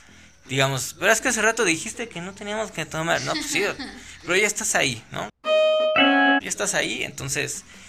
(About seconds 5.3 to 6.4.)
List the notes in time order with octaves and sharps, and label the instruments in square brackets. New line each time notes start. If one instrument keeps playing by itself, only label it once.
[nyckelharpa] D#5
[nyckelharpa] C4 C#4 [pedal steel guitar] E5 F#5 G#5